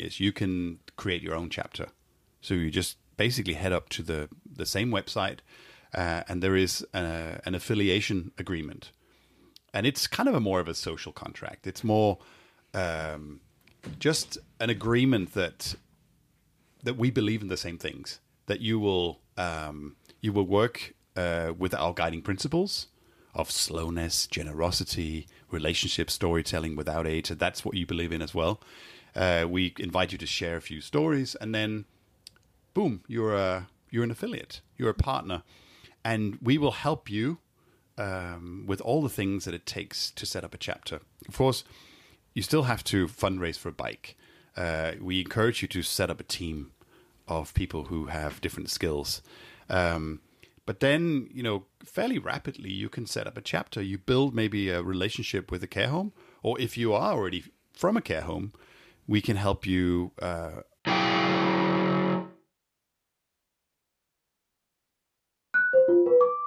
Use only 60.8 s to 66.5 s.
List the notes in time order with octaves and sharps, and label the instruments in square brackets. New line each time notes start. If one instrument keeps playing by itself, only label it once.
[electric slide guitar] F#3 E4 G#4 G5
[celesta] F#6
C5
F4
B4
D6